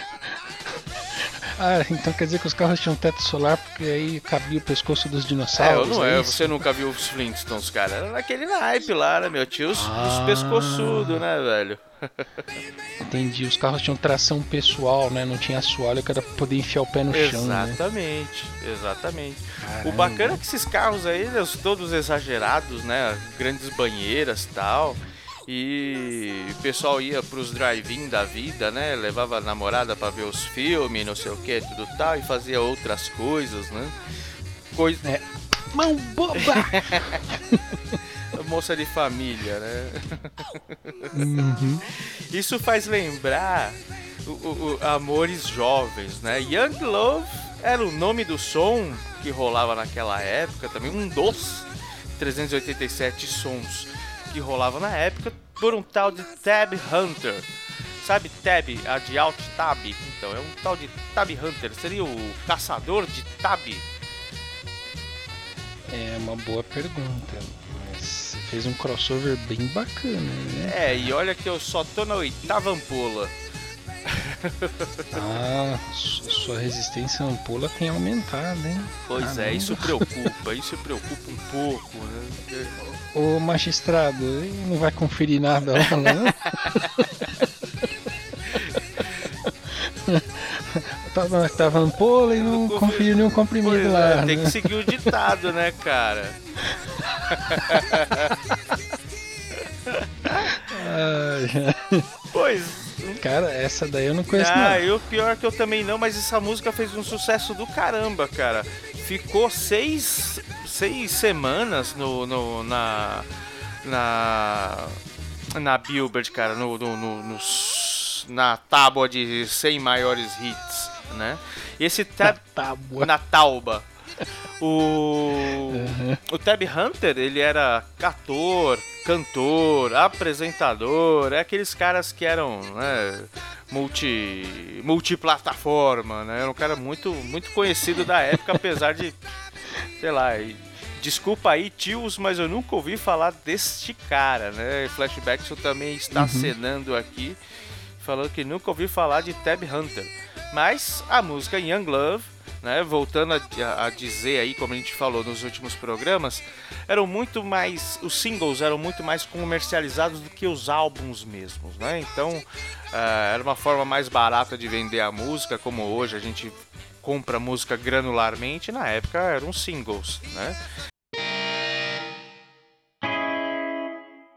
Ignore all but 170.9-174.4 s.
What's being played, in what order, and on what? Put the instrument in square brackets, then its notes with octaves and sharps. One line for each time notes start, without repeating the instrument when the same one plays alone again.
[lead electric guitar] E4 A#4
[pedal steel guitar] C#4 E4 G#4 D#5